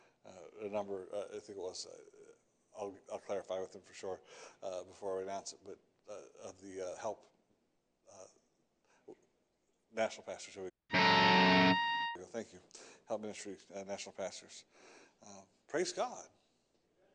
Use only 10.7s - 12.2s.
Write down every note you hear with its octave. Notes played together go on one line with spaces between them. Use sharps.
F#2 A4 A#5